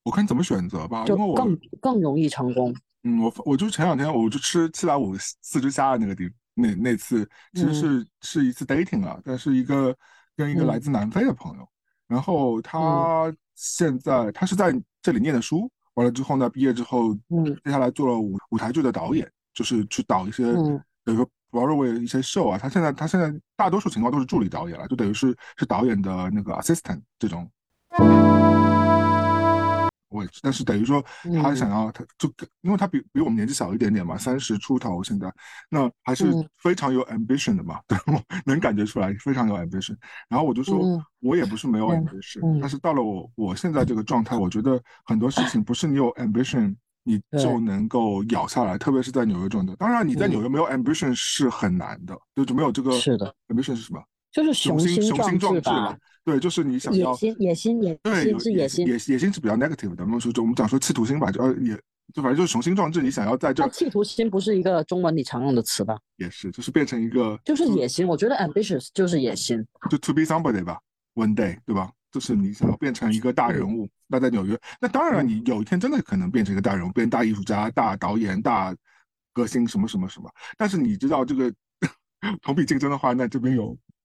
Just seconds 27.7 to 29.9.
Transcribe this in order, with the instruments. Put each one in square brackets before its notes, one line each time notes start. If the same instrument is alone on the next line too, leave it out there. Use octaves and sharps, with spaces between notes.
[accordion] F4
[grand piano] G2 E3 A3 [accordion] E4